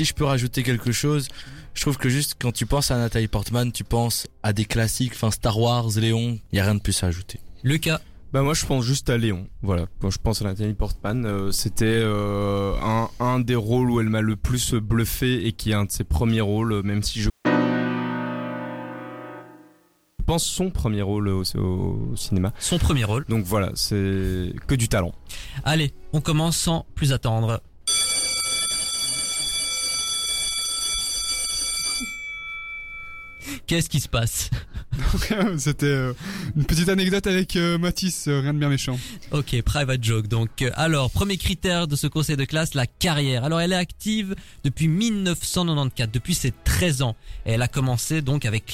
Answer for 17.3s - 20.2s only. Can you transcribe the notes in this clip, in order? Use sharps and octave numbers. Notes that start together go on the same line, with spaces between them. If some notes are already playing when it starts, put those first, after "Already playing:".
B2 F3 D4 D#4 B4 A#6